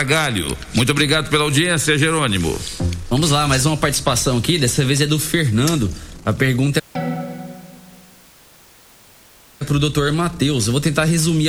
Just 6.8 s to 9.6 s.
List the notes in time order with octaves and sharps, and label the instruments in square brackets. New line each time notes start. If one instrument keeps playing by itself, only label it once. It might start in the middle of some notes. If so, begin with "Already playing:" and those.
[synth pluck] E3 F#3 B3